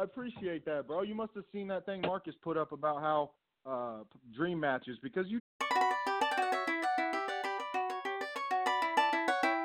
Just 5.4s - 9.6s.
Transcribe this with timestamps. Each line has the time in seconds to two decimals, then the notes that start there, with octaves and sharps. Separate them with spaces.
5.60 D5 C#6
5.71 B5
5.75 F#4
5.81 B5
5.91 D5
6.07 G4
6.21 D5 A5
6.31 G5
6.37 F#4 F#5
6.52 C#5 E5
6.67 E4
6.82 D5 F#5
6.98 E4
7.13 G4 E5
7.28 D5 F#5
7.44 G4 B5
7.60 D5
7.74 F#4
7.90 C#5
8.05 G4
8.21 D5
8.36 C#5 C#6
8.51 F#4
8.66 D5 B5
8.82 E4
8.97 D5 A5
9.13 E4
9.28 C#5 F#5
9.43 E4 G5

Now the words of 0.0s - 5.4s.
appreciate that, bro. You must have seen that thing Marcus put up about how uh dream matches because you